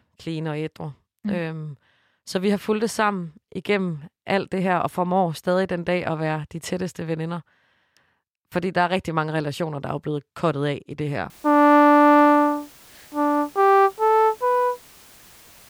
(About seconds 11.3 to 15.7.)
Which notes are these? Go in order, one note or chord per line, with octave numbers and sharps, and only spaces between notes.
D4
D4
G4
A4
B4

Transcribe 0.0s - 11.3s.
clean og ædru. Mm. Øhm, så vi har fulgt det sammen igennem alt det her, og formår stadig den dag at være de tætteste veninder. Fordi der er rigtig mange relationer, der er jo blevet kottet af i det her